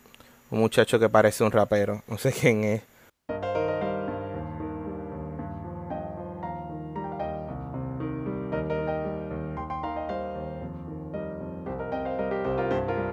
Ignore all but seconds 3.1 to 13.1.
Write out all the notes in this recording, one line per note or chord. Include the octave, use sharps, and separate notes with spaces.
G2 A#4 D#5
C5 F5
D#3 A#4 D#5
A#4 D#5
G3 C5 F5
G2
D#2
D#3
G3
D#2
G2
F3
G2 D#5 G5
F3
D#2 F5 A#5
D#3
G3 A#5
G5
F5
D#2 D#5 G5
C2
C3
D#3
G3
D#2 A#4 D#5
A#4 D#5
D#3
D#5 G5
G3
D#2
D#2 G5 C6
G5 C6
D#3 F5 A#5
D#5 G5
G3 C5 F5
D#2
F2
D#3
G3 A#4 D#5
F2
C2 G4 C5
A#4 D#5
C3 D#5 G5
C5 F5
G3 A#4 D#5
G4 C5
C2 G4 C5
F4 A#4
G2 G4 C5
F4 A#4
G3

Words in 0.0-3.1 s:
Un muchacho que parece un rapero. No sé quién es.